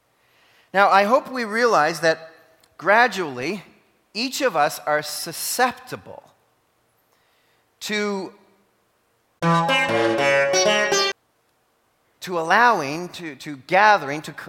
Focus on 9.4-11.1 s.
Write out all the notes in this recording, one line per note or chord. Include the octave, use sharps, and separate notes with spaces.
E3
C4
A2
C#3
F#4
G#3
G4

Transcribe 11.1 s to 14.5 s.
to allowing, to, to gathering, to,